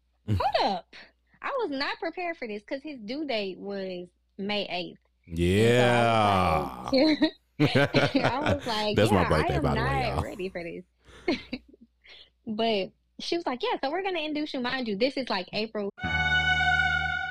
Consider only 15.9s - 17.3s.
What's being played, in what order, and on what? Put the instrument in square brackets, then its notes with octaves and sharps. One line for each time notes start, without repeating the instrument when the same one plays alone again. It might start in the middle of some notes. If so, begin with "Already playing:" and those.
[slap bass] D#2 [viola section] F#5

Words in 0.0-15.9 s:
Hold up. I was not prepared for this because his due date was May 8th. Yeah. So I was like, I was like, That's my yeah, birthday, I am by the way, not y'all. ready for this. but she was like, yeah, so we're gonna induce you. Mind you, this is like April.